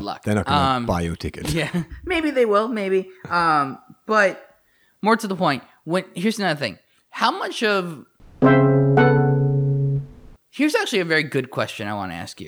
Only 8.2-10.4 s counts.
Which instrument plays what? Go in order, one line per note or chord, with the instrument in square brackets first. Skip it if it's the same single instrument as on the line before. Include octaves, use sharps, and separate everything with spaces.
[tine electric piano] C#3 [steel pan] C4 C5 E5
[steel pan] B3 A4 F#5